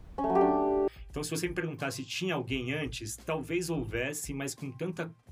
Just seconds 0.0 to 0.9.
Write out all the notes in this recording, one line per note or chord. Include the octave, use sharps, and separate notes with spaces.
C#4
A3
F#3
G4
D4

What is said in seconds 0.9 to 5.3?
Então se você me perguntar se tinha alguém antes, talvez houvesse, mas com tanta